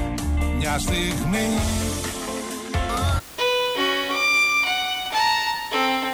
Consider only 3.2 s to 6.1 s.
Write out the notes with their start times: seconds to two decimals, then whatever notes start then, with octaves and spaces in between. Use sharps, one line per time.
3.38 B4
3.75 C#4 F#4
4.12 D6
4.65 F#5
5.12 A5 A#5
5.71 C4 A4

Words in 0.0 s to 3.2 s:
Μια στιγμή.